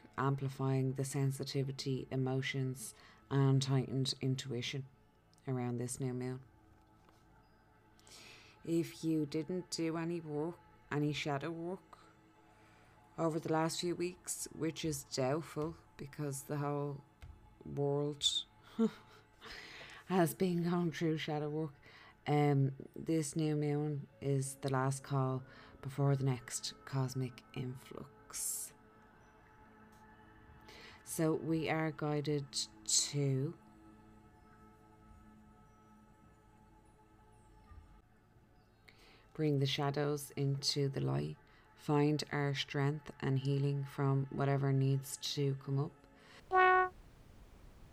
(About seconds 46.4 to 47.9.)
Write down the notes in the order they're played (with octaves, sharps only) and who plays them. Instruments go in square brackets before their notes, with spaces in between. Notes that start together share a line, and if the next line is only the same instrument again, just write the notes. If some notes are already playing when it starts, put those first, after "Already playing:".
[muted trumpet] F#4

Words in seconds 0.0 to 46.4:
amplifying the sensitivity, emotions, and heightened intuition around this new moon. If you didn't do any work, any shadow work over the last few weeks, which is doubtful because the whole world has been going through shadow work, um, this new moon is the last call before the next cosmic influx. So we are guided to bring the shadows into the light, find our strength and healing from whatever needs to come up